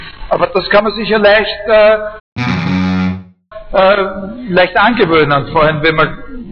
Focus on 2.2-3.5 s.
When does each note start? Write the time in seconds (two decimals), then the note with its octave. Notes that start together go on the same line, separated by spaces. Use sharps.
2.37 B2
2.47 F#2
2.56 E2
2.66 F#2